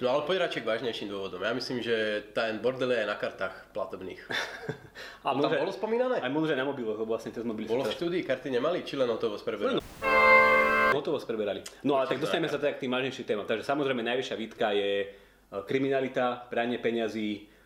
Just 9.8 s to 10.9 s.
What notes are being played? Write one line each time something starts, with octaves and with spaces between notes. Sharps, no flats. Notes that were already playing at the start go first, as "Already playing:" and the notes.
A3 D4 G4 C5
C5